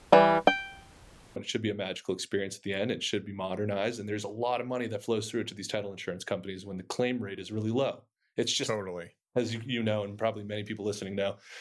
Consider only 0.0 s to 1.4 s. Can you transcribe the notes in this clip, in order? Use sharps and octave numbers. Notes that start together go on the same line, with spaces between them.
E3 G3
G5